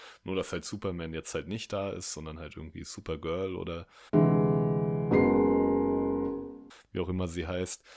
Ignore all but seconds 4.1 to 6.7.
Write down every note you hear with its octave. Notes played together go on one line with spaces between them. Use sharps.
D2 C3 E3 G#3
F#1 F#3 G#3 B3 C7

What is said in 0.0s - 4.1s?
Nur, dass halt Superman jetzt halt nicht da ist, sondern halt irgendwie Supergirl oder